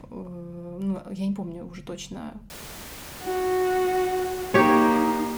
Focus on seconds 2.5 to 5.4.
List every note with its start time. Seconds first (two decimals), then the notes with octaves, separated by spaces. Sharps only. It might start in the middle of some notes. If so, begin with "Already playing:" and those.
3.23 F#4
4.54 A#3 D#4 G4 C#5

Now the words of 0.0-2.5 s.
э, ну, я не помню уже точно,